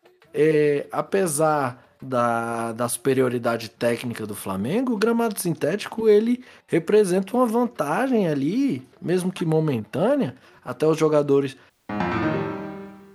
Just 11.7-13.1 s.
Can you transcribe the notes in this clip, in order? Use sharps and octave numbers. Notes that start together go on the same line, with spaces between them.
G#2
F2
A2
D#3
G3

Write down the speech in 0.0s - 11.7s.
é, apesar da, da superioridade técnica do Flamengo, o gramado sintético ele representa uma vantagem ali, mesmo que momentânea, até os jogadores.